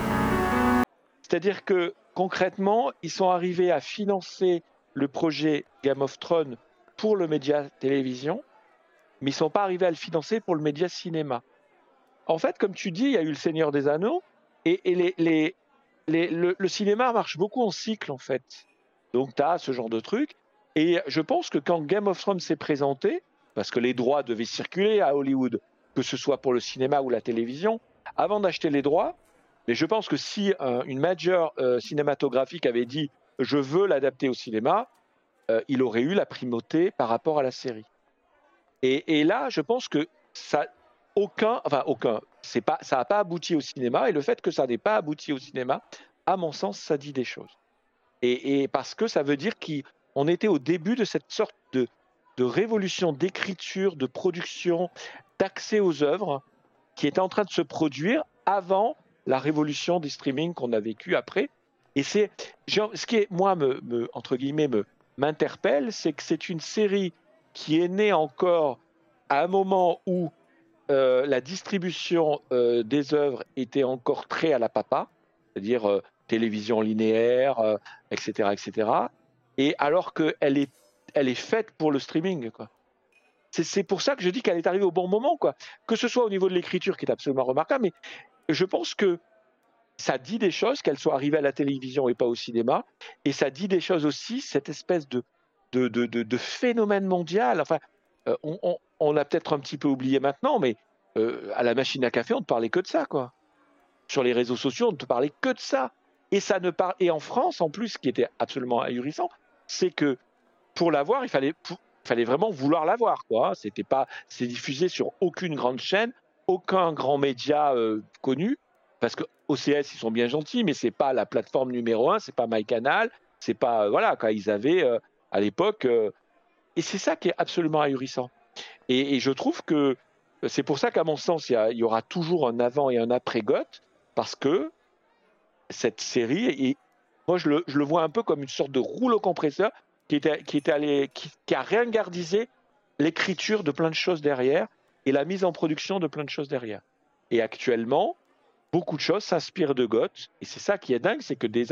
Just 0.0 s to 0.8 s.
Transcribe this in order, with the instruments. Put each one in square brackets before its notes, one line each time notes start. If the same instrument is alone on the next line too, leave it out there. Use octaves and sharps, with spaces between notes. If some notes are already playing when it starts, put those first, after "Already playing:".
Already playing: [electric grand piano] C2 F#2 A3
F#2
F#4
B3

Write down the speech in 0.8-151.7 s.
C'est-à-dire que concrètement, ils sont arrivés à financer le projet Game of Thrones pour le média télévision, mais ils ne sont pas arrivés à le financer pour le média cinéma. En fait, comme tu dis, il y a eu le Seigneur des Anneaux, et, les, le, cinéma marche beaucoup en cycle, en fait. Donc, tu as ce genre de truc. Et je pense que quand Game of Thrones s'est présenté, parce que les droits devaient circuler à Hollywood, que ce soit pour le cinéma ou la télévision, avant d'acheter les droits, mais je pense que si une major euh, cinématographique avait dit je veux l'adapter au cinéma, euh, il aurait eu la primauté par rapport à la série. Et, et là, je pense que ça, aucun, enfin aucun, c'est pas, ça n'a pas abouti au cinéma. Et le fait que ça n'ait pas abouti au cinéma, à mon sens, ça dit des choses. Et, et parce que ça veut dire qu'on était au début de cette sorte de, de révolution d'écriture, de production, d'accès aux œuvres qui était en train de se produire avant la révolution des streaming qu'on a vécu après. Et c'est ce qui moi me, me entre guillemets me m'interpelle, c'est que c'est une série qui est née encore à un moment où euh, la distribution euh, des œuvres était encore très à la papa, c'est-à-dire euh, télévision linéaire, etc., etc. Et alors qu'elle est, elle est faite pour le streaming, quoi. C'est pour ça que je dis qu'elle est arrivée au bon moment, quoi. Que ce soit au niveau de l'écriture, qui est absolument remarquable, mais je pense que ça dit des choses qu'elle soit arrivée à la télévision et pas au cinéma, et ça dit des choses aussi, cette espèce de, phénomène mondial. Enfin, on, on a peut-être un petit peu oublié maintenant, mais euh, à la machine à café, on ne parlait que de ça, quoi. Sur les réseaux sociaux, on ne parlait que de ça. Et ça ne par... Et en France, en plus, ce qui était absolument ahurissant, c'est que pour l'avoir, il fallait, il fallait vraiment vouloir l'avoir, quoi. C'était pas, c'est diffusé sur aucune grande chaîne, aucun grand média euh, connu, parce que OCS, ils sont bien gentils, mais c'est pas la plateforme numéro un, c'est pas MyCanal, c'est pas, voilà, quoi. Ils avaient euh, à l'époque, et c'est ça qui est absolument ahurissant. Et, je trouve que c'est pour ça qu'à mon sens, il y, aura toujours un avant et un après Goth, parce que cette série, moi je le, vois un peu comme une sorte de rouleau compresseur qui, était, qui, était l'écriture de plein de choses derrière et la mise en production de plein de choses derrière. Et actuellement, beaucoup de choses s'inspirent de Goth, et c'est ça qui est dingue, c'est que des